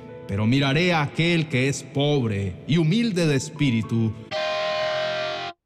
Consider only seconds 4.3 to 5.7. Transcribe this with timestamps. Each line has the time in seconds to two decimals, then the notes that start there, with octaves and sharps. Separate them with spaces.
4.32 F4 G4 D#5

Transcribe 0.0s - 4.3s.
pero miraré a aquel que es pobre y humilde de espíritu